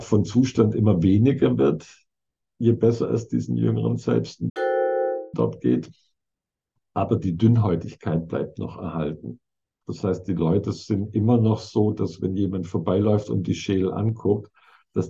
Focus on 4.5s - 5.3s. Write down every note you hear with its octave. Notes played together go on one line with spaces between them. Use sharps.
E4 F#4 A4 A#4 C5 G5